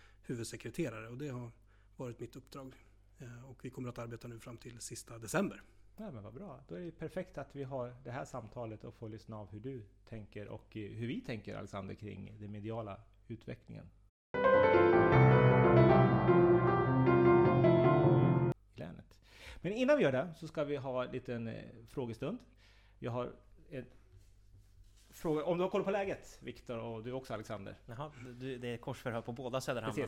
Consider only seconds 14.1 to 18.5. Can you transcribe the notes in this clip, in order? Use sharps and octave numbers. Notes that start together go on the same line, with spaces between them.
G3 B4
C5
G2 B4
A4
E3 F4
A1 G4
C2 A4
B2 B4
G3 A4
F4
C2
E4
B1 G4
A2
F3 F4
B1
F4
E2 G4
C3
G3 F4
E2 F4
F1 F4
F2 E4
D3 F4
F1
F3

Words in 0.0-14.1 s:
huvudsekreterare och det har varit mitt uppdrag. Eh, Och vi kommer att arbeta nu fram till sista december. Ja, men vad bra. Då är det perfekt att vi har det här samtalet och får lyssna av hur du tänker och eh, hur vi tänker Alexander kring den mediala utvecklingen